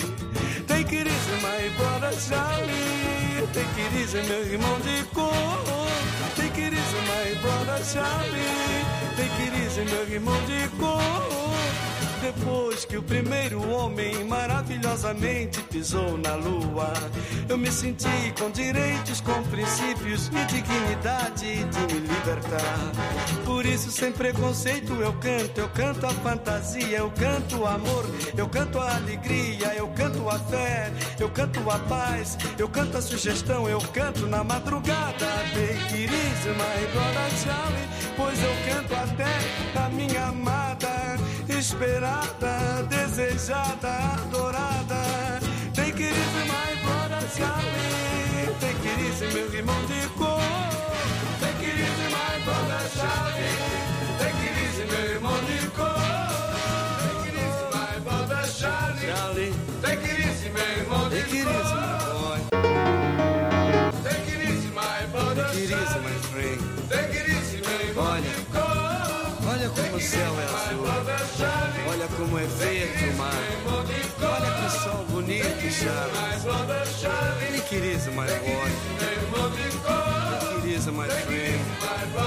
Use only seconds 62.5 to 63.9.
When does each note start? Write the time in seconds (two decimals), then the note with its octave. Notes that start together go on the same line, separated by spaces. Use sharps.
62.52 F#2 A#4
62.64 A#4
62.69 D3
62.75 F#4
62.85 F#2 F4
63.02 D3
63.18 F#2 D#4
63.35 D3
63.51 F#2 D#4
63.67 D3
63.73 G#4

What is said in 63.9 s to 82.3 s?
Tem querido ir mais brother Charlie, tem querido ir meu irmão de cor. O céu é azul. Olha como é verde o mar. Olha que sol bonito, Charlie. Take it easy, my boy. Take it easy, my friend.